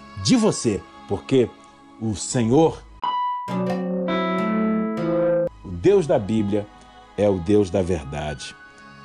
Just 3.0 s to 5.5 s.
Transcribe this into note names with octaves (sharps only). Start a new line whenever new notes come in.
B5
B2 F#3 C#4 D4
C4 F#4
E4
A3
E3 F3